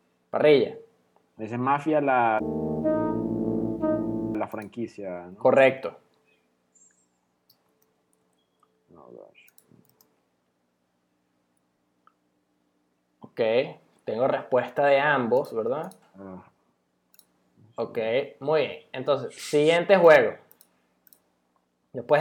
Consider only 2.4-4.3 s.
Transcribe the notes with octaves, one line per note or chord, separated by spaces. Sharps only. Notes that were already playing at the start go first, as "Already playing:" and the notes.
Already playing: D#2 D#3 A3
A#1 A2 A3 D#4
A#1 A2 A3 D#4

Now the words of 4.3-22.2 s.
la franquicia, ¿no? Correcto. No, gosh. Ok. Tengo respuesta de ambos, ¿verdad? Ah, Ok. Muy bien. Entonces, siguiente juego. Después